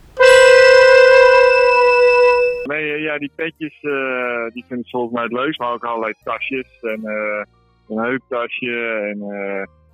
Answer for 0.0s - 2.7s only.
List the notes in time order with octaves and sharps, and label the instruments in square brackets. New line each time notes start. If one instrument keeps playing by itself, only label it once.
[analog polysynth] B4 E7 [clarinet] C5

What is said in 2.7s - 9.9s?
nee, ja, die petjes, eh, die vind ik volgens mij het leukst. Maar ook allerlei tasjes en eh, een heuptasje en eh,